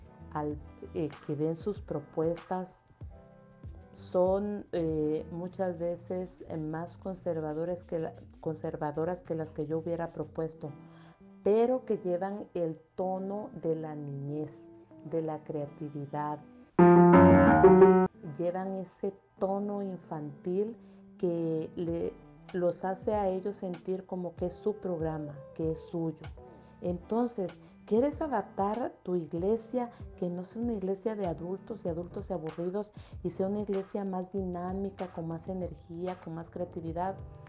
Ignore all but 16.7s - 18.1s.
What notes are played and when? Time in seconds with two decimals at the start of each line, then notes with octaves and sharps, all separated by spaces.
16.79 F3
16.96 F3
17.13 F#2
17.30 D#2
17.47 D#2
17.63 F#3
17.81 F#3